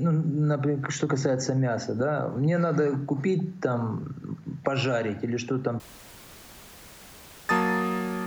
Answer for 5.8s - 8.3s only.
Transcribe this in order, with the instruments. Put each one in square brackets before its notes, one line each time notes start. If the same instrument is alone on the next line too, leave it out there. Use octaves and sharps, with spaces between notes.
[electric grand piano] F#3 A#3 A5 D#6 A6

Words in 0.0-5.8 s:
ну, например, что касается мяса, да, мне надо купить там, пожарить или что там